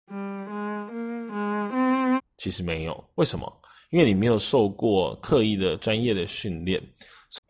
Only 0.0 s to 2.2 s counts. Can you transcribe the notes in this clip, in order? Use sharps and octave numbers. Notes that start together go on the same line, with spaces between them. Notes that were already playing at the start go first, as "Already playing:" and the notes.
G3
G#3
A#3
G#3
C4